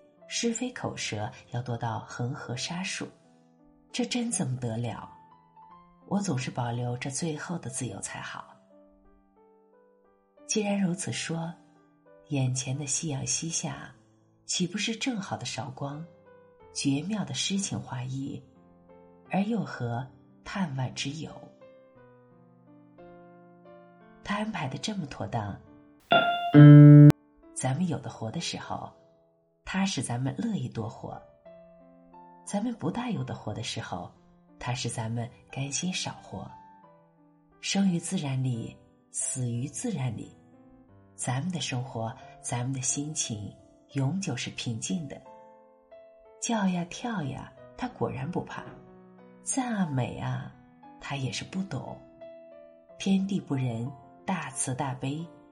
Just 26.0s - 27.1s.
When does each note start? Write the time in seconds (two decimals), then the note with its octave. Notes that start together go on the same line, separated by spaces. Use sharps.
26.12 F5
26.54 D3